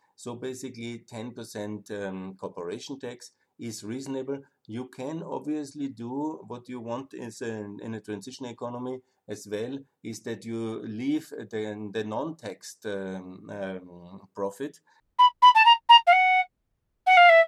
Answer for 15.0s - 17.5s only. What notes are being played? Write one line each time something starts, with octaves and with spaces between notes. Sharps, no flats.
B5
B5
A5
A#5
A#5
F5
F#5
F#5
F5
E5